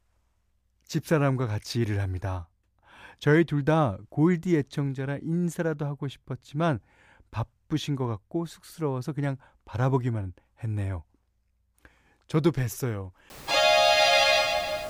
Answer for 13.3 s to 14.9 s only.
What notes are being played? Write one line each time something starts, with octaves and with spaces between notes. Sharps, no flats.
C#5 D#5 F5 G#5